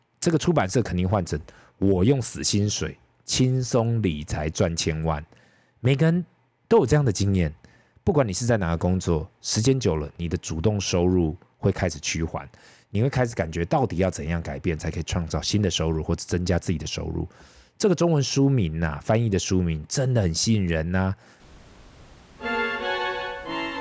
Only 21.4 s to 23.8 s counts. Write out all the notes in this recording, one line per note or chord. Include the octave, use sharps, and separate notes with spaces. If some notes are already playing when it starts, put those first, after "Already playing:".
A#3 B3 G#4 C#5 F5 A5
F#4 B4 C#5 F#5 G#5 A5
E3 C#4 E4 A5 A#5 C6